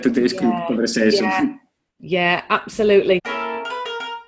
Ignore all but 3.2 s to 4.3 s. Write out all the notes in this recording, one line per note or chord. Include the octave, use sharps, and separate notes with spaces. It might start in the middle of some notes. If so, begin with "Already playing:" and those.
A#3 C#4 E4 A4 A#4
A#4
B4
A#4
A#4